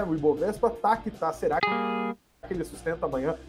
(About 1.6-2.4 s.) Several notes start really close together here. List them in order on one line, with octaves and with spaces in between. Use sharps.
G#4 G3 A#3